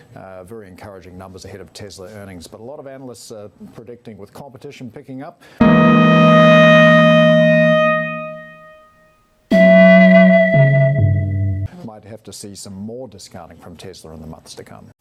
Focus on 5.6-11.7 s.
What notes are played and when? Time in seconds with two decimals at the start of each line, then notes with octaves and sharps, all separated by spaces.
5.61 E3 G#3 A#3 D#5
9.52 F#3 E5
10.54 C#3
10.99 G2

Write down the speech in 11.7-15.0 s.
might have to see some more discounting from Tesla in the months to come.